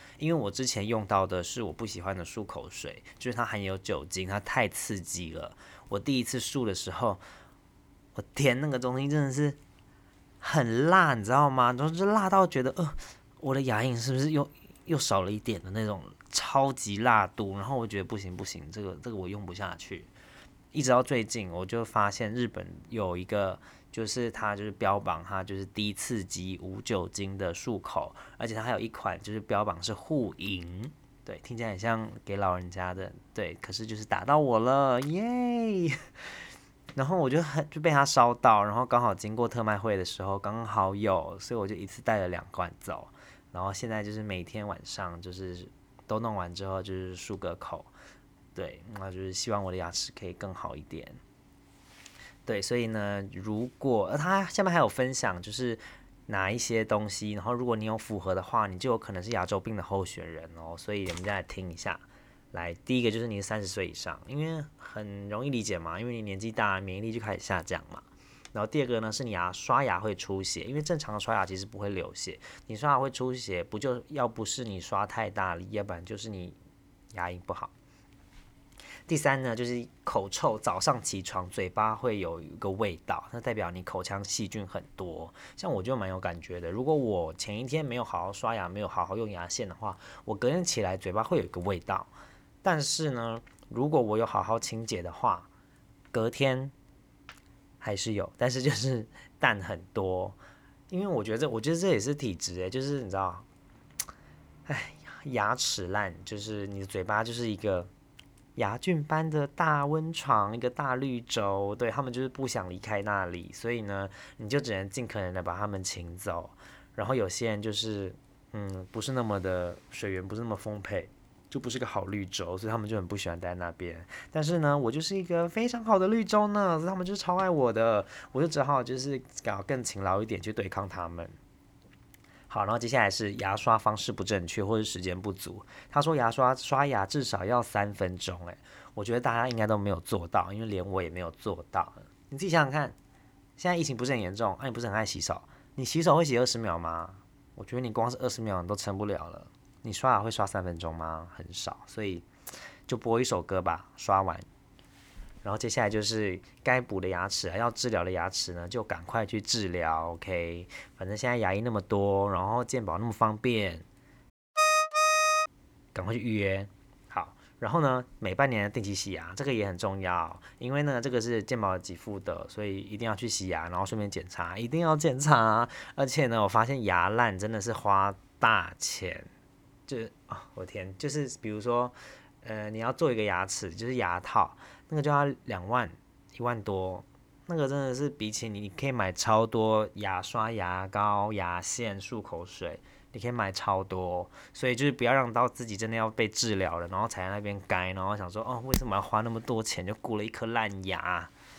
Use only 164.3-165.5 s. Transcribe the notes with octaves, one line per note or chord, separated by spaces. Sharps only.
D#5
D#5